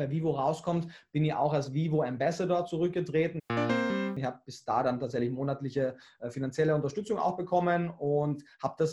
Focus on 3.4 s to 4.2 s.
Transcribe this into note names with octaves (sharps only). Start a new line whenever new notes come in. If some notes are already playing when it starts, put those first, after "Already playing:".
A#2
D4 D5
A#3 C4 C5
G3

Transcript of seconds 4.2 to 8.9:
Ich habe bis da dann tatsächlich monatliche äh, finanzielle Unterstützung auch bekommen und habe das